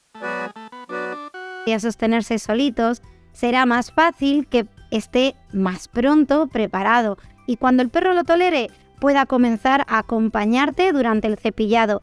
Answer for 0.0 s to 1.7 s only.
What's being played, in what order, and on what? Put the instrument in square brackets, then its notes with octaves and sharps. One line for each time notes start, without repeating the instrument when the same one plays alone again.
[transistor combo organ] A3
[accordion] F#3 B3 F#4 B4 D5 [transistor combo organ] G#3
[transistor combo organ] G#3
A3
B3
[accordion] F#3 B3 F#4 B4 D5 [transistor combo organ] D4
[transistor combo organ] D4
F#4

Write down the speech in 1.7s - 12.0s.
y a sostenerse solitos, será más fácil que esté más pronto preparado. Y cuando el perro lo tolere, pueda comenzar a acompañarte durante el cepillado